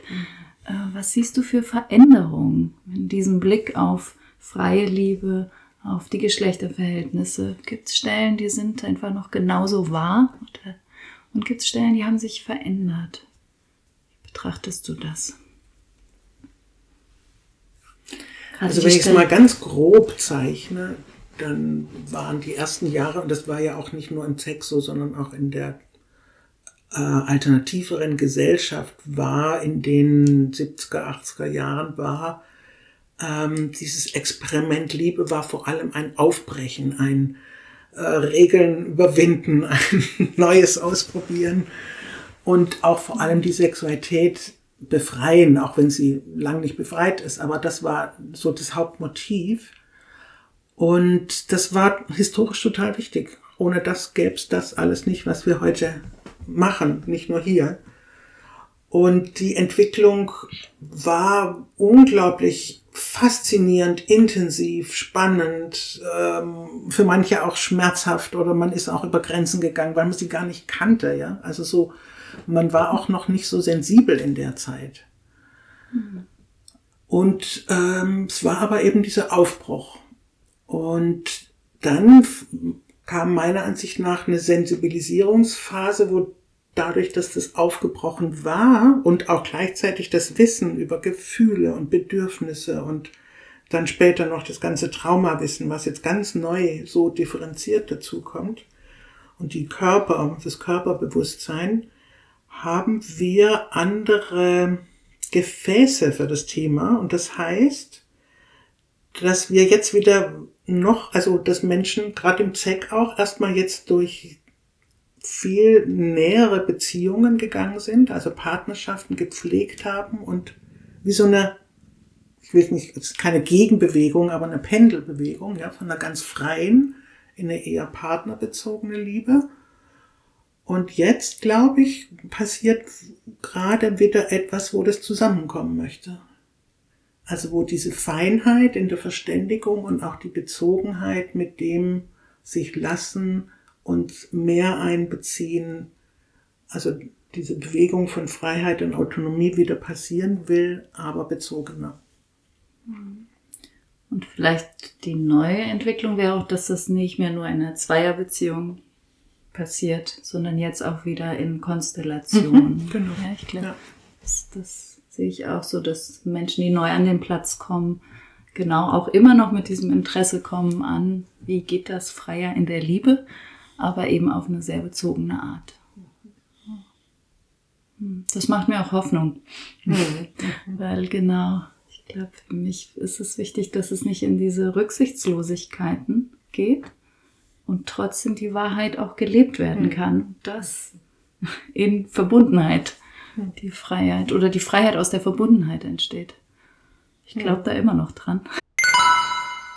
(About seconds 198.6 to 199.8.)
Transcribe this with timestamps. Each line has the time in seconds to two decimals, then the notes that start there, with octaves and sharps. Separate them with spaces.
198.79 C7
198.84 F#6
198.89 C7
198.94 B5
198.99 E6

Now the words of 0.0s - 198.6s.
Mhm. Äh, was siehst du für Veränderungen in diesem Blick auf freie Liebe, auf die Geschlechterverhältnisse? Gibt es Stellen, die sind einfach noch genauso wahr? Und gibt es Stellen, die haben sich verändert? Wie betrachtest du das? Also wenn ich es mal ganz grob zeichne, dann waren die ersten Jahre, und das war ja auch nicht nur im ZEC so, sondern auch in der äh, alternativeren Gesellschaft war, in den 70er, 80er Jahren war, ähm, dieses Experiment Liebe war vor allem ein Aufbrechen, ein äh, Regeln überwinden, ein Neues ausprobieren und auch vor allem die Sexualität befreien, auch wenn sie lang nicht befreit ist. Aber das war so das Hauptmotiv. Und das war historisch total wichtig. Ohne das gäbe es das alles nicht, was wir heute machen, nicht nur hier. Und die Entwicklung war unglaublich faszinierend, intensiv, spannend, ähm, für manche auch schmerzhaft oder man ist auch über Grenzen gegangen, weil man sie gar nicht kannte, ja. Also so, man war auch noch nicht so sensibel in der Zeit. Mhm. Und ähm, es war aber eben dieser Aufbruch. Und dann kam meiner Ansicht nach eine Sensibilisierungsphase, wo dadurch, dass das aufgebrochen war und auch gleichzeitig das Wissen über Gefühle und Bedürfnisse und dann später noch das ganze Traumawissen, was jetzt ganz neu so differenziert dazu kommt und die Körper, das Körperbewusstsein, haben wir andere Gefäße für das Thema. Und das heißt, dass wir jetzt wieder noch, also dass Menschen gerade im ZEC auch erstmal jetzt durch viel nähere Beziehungen gegangen sind, also Partnerschaften gepflegt haben und wie so eine, ich will nicht, es ist keine Gegenbewegung, aber eine Pendelbewegung, ja, von einer ganz freien in eine eher partnerbezogene Liebe. Und jetzt, glaube ich, passiert gerade wieder etwas, wo das zusammenkommen möchte. Also wo diese Feinheit in der Verständigung und auch die Bezogenheit mit dem sich lassen und mehr einbeziehen, also diese Bewegung von Freiheit und Autonomie wieder passieren will, aber bezogener. Und vielleicht die neue Entwicklung wäre auch, dass das nicht mehr nur in einer Zweierbeziehung passiert, sondern jetzt auch wieder in Konstellationen. Mhm, genau. Ja, ich glaube, ja. das, das sehe ich auch so, dass Menschen, die neu an den Platz kommen, genau auch immer noch mit diesem Interesse kommen an, wie geht das freier in der Liebe, aber eben auf eine sehr bezogene Art. Das macht mir auch Hoffnung, mhm. weil genau, ich glaube, für mich ist es wichtig, dass es nicht in diese Rücksichtslosigkeiten geht und trotzdem die Wahrheit auch gelebt werden mhm. kann. Das in Verbundenheit, die Freiheit oder die Freiheit aus der Verbundenheit entsteht. Ich glaube da immer noch dran,